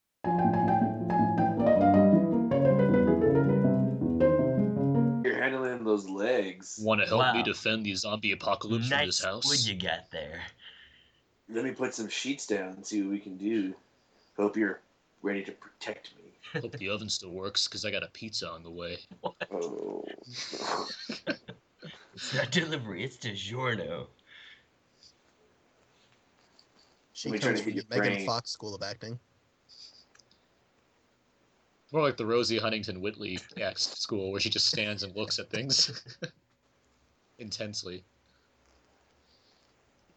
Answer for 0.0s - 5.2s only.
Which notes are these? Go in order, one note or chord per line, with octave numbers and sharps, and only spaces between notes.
F3 G#5
G5
A2
G#5
A2
G5
A3 G5
F3
G#5
A2
E3 G5
A#3 D5
D#5
G2
F5
G3 D#5
E3
A#3
C#3 C#5
C5
G3
B4
E2 B4
E3 G#4
A4
C#3
A#4
G3 B4
C3
G#3
E2
D#3 C5
C3
G#3
C#3
A#3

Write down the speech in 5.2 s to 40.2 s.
you're handling those legs. want to help Wow. me defend the zombie apocalypse from this house? wood you got there. Let me put some sheets down and see what we can do. Hope you're ready to protect me. Hope the oven still works because I got a pizza on the way. Oh. It's not delivery, it's DiGiorno. She Let me try comes to from the Megan brain. Fox School of Acting. More like the Rosie Huntington Whiteley act school where she just stands and looks at things intensely.